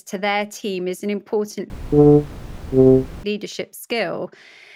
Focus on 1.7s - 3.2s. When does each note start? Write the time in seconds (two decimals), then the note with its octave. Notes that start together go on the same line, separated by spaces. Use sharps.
1.92 D3
2.73 C3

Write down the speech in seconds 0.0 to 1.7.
to their team is an important